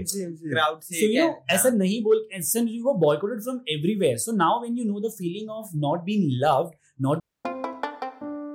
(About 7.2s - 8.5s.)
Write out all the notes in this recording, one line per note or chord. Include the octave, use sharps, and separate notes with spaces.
C4 F4
E4
D4
C4
D4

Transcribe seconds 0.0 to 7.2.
से ऐसा नहीं बोल ऐसा you were boycotted from everywhere. So now when you know the feeling of not being loved, not